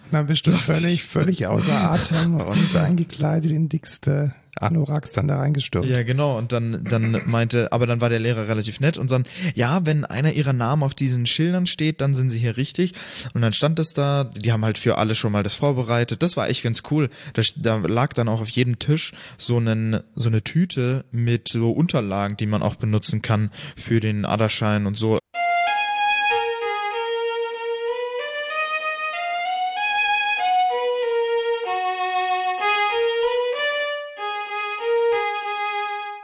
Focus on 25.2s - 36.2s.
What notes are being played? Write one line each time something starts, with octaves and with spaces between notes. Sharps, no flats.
F5
G#5
G#5
A#4
G#4
A#4
A#4
B4
D5
D#5
D#5
F5
F#5
G#5
F#5
B4
A#4
F#4
G#4
A#4
B4
D5
G#4
G#4
A#4
G#4
G#4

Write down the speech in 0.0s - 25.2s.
Dann bist du Dachte völlig, ich. völlig außer Atem und eingekleidet in dickste Anoraks dann da reingestürzt. Ja, genau. Und dann, dann meinte, aber dann war der Lehrer relativ nett und dann, ja, wenn einer ihrer Namen auf diesen Schildern steht, dann sind sie hier richtig. Und dann stand es da, die haben halt für alle schon mal das vorbereitet. Das war echt ganz cool. Da, da lag dann auch auf jedem Tisch so, einen, so eine Tüte mit so Unterlagen, die man auch benutzen kann für den Aderschein und so.